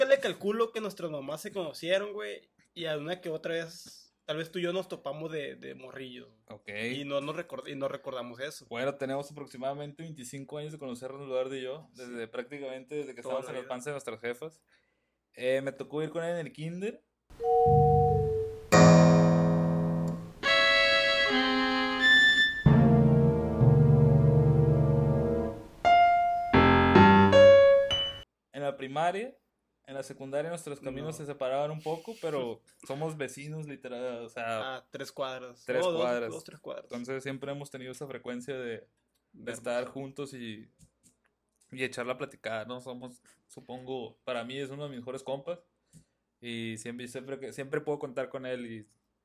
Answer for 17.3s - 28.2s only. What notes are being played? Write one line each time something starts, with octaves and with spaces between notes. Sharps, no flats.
A#4 F#5
D2 G2 A#2
A4
E2 G#2
C#5 E5
C4 G#4
A6
D#2 A2 C#3 E3 A3 A#3
B2 D3 D#3
F5
F1
G2
C#5
F#7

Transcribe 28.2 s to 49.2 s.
en la primaria, en la secundaria nuestros caminos No. se separaban un poco, pero somos vecinos literal, o sea, Ah, tres cuadras. Tres dos- cuadras. Dos, tres cuadras. entonces siempre hemos tenido esa frecuencia de, estar juntos y, y echar la platicada, ¿no? Somos, supongo, para mí es uno de mis mejores compas y siempre, siempre, siempre puedo contar con él y,